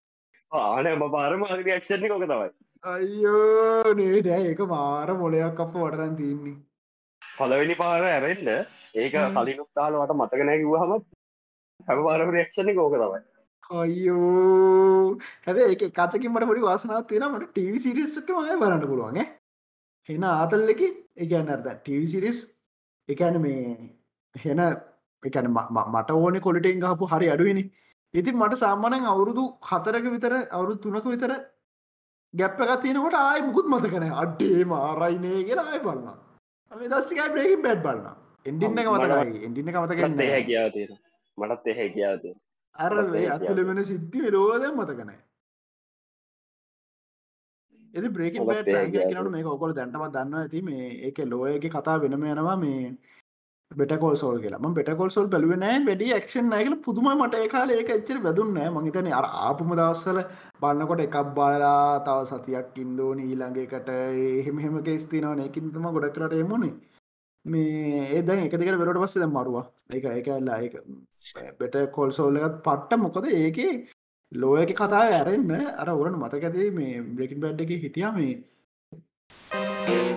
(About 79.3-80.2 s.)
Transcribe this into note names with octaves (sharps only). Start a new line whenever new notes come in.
G3 C5 D#5
F#3 B3 F4 A#4